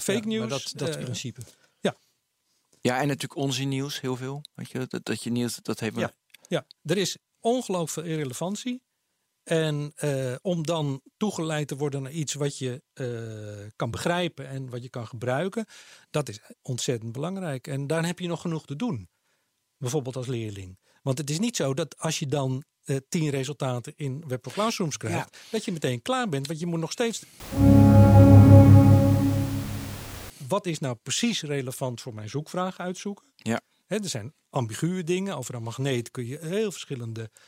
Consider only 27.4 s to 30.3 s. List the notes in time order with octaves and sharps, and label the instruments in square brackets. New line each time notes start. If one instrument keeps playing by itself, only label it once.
[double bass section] G1 C#2 G#2 C#3 C#4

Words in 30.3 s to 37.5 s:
wat is nou precies relevant voor mijn zoekvraag uitzoeken? Ja. Hè, er zijn ambiguë dingen. Over een magneet kun je heel verschillende